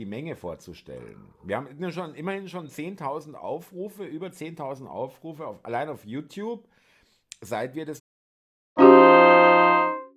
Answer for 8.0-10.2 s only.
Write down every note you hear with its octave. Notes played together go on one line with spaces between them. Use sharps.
F3 C#4 D#4 F#4 G4 C5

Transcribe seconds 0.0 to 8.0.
Menge vorzustellen. Wir haben schon, immerhin schon 10.000 Aufrufe, über 10.000 Aufrufe auf, allein auf YouTube seit wir das